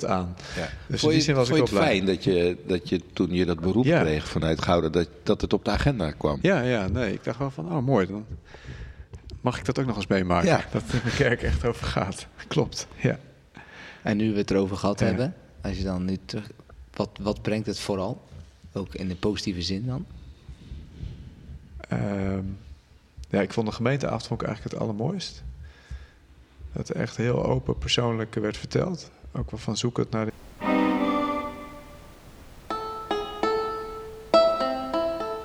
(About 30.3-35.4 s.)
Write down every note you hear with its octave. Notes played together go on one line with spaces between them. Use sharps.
G3 B3 C4 D#4
D4
A4
G#4
A4
E5
C4
E4
A4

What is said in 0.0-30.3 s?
het aan. Ja. Dus vond in je, die zin was vond ik wel blij. fijn dat je, dat je toen je dat beroep Ja. kreeg vanuit Gouden, dat, dat het op de agenda kwam? Ja, ja, nee, ik dacht wel van, oh mooi, dan mag ik dat ook nog eens meemaken. Ja. Dat het in de kerk echt over gaat. Klopt, ja. En nu we het erover gehad Ja. hebben, als je dan nu terug, wat, wat brengt het vooral? Ook in de positieve zin dan? Ehm, ja, ik vond de gemeenteavond vond eigenlijk het allermooist. Dat er echt heel open persoonlijk werd verteld. Ook wel van zoek het naar de